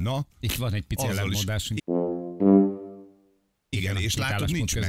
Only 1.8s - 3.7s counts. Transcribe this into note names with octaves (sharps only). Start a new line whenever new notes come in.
F2
G2